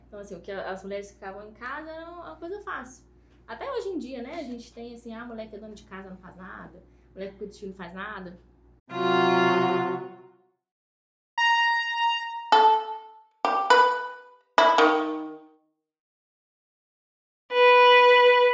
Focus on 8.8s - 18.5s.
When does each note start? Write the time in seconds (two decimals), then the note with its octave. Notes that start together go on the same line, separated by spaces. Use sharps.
8.92 C3 F#3 F4 F#4
11.38 A#5
12.52 A4
13.45 G4
13.70 B4
14.58 E4
14.78 D#3
17.54 B4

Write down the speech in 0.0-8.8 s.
Então assim, o que as mulheres ficavam em casa era uma coisa fácil. Até hoje em dia, né? A gente tem assim, ah, a mulher que é dona de casa não faz nada, a mulher que cuida de filho não faz nada.